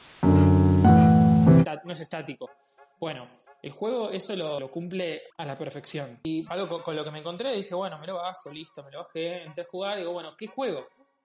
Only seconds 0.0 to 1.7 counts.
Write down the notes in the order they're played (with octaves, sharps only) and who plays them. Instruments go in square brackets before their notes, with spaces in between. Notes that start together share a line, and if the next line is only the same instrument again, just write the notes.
[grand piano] F#2 D3
A2 E3 F#5
C3 E3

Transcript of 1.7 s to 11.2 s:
no es estático. Bueno, el juego eso lo, cumple a la perfección. Y algo con, lo que me encontré, dije, bueno, me lo bajo, listo, me lo bajé, entré a jugar, digo, bueno, ¿qué juego?